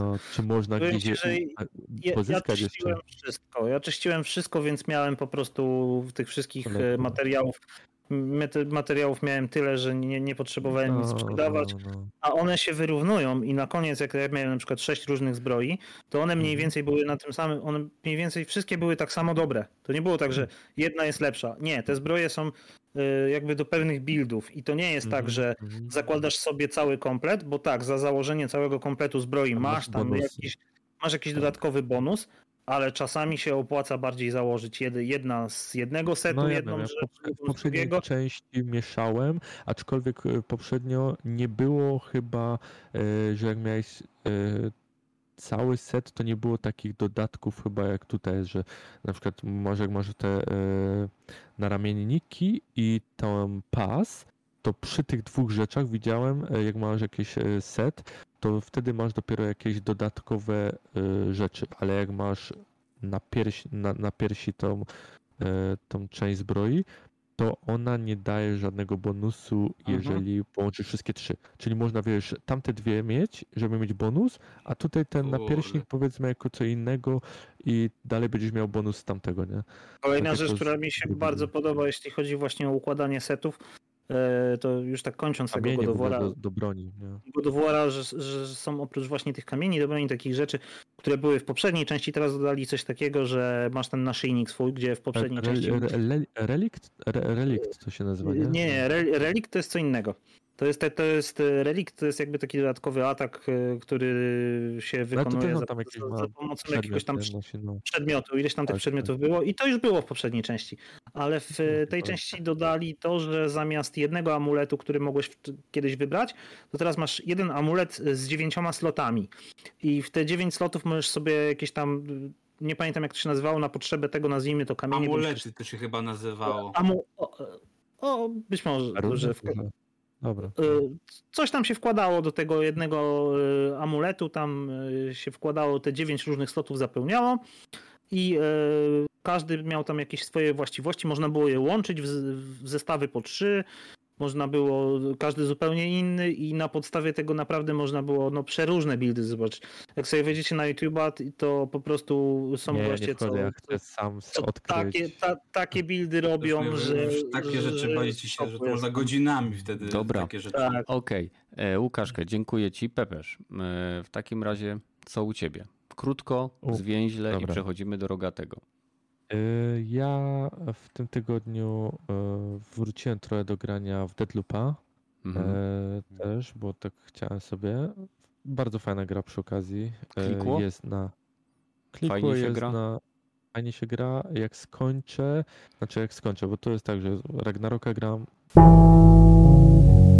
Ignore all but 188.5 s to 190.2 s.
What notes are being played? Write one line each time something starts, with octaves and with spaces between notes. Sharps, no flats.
G#1 E3
G#1
C#3
F#2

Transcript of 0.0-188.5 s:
No, czy można Powiem gdzieś ja, pozyskać ja czyściłem jeszcze? wszystko, ja czyściłem wszystko, więc miałem po prostu tych wszystkich e, materiałów materiałów miałem tyle, że nie, nie potrzebowałem no, nic sprzedawać, no, no. a one się wyrównują i na koniec, jak ja miałem na przykład sześć różnych zbroi, to one mniej mhm. więcej były na tym samym, one mniej więcej wszystkie były tak samo dobre. To nie było tak, że mhm. jedna jest lepsza. Nie, te zbroje są e, jakby do pewnych buildów i to nie jest tak, mhm. że zakładasz sobie cały komplet, bo tak, za założenie całego kompletu zbroi masz tam jakiś masz jakiś dodatkowy bonus, ale czasami się opłaca bardziej założyć jedna z jednego setu, no, ja jedną wiem, rzecz w poprzedniej części mieszałem, aczkolwiek e, poprzednio nie było chyba, e, że jak miałeś e, cały set, to nie było takich dodatków chyba jak tutaj że na przykład może jak masz te naramienniki i ten pas, to przy tych dwóch rzeczach widziałem, jak masz jakiś set, to wtedy masz dopiero jakieś dodatkowe y, rzeczy, ale jak masz na, piersi, na, na piersi tą, y, tą część zbroi, to ona nie daje żadnego bonusu, mhm. jeżeli połączysz wszystkie trzy. Czyli można, wiesz, tamte dwie mieć, żeby mieć bonus, a tutaj ten napierśnik powiedzmy jako co innego i dalej będziesz miał bonus z tamtego, nie? Kolejna rzecz, która mi się bardzo podoba, jeśli chodzi właśnie o układanie setów, to już tak kończąc tego godowora, do, do broni. Godowora, że, że są oprócz właśnie tych kamieni do broni, takich rzeczy, które były w poprzedniej części, teraz dodali coś takiego, że masz ten naszyjnik swój, gdzie w poprzedniej re, części... Re, re, relikt? relikt to się nazywa, nie? Nie, relikt to jest co innego. To jest, to jest e, relikt, to jest jakby taki dodatkowy atak, e, który się wykonuje no, za, za, za, pomocą jakiegoś tam no. przedmiotu. Ileś tam tych tak, przedmiotów tak. było i to już było w poprzedniej części. Ale w no, tej części dodali to, że zamiast jednego amuletu, który mogłeś kiedyś wybrać, to teraz masz jeden amulet z dziewięcioma slotami. I w te dziewięć slotów możesz sobie jakieś tam nie pamiętam jak to się nazywało, na potrzebę tego nazwijmy to kamienie. Amulety to się chyba nazywało. Amu... O, o, być może, że w, Dobra. Y, coś tam się wkładało do tego jednego y, amuletu, tam y, się wkładało te dziewięć różnych slotów zapełniało i każdy miał tam jakieś swoje właściwości, można było je łączyć w zestawy po trzy, można było, każdy zupełnie inny i na podstawie tego naprawdę można było no, przeróżne buildy zobaczyć. Jak sobie wejdziecie na YouTube'a, to po prostu są nie, właśnie nie co, ja chcę sam co takie, ta, takie buildy robią, że... Takie że, rzeczy boicie się, że to można godzinami wtedy Dobra, takie rzeczy. Tak. Okej, okay. E, Łukaszkę, dziękuję Ci. Pepesz, e, w takim razie co u Ciebie? Krótko, zwięźle Dobra. i przechodzimy do rogatego. Y, ja w tym tygodniu y, wróciłem trochę do grania w Deadloopa mhm. Y, też, bo tak chciałem sobie. Bardzo fajna gra przy okazji. Klikło? Jest na... Klikło Fajnie się jest gra? na... Fajnie się gra. Jak skończę, znaczy jak skończę, bo to jest tak, że Ragnaroka gram,